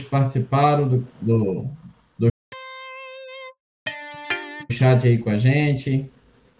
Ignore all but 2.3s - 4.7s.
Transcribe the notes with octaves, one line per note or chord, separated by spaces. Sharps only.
C5
D4 D#5
F4 G4 G5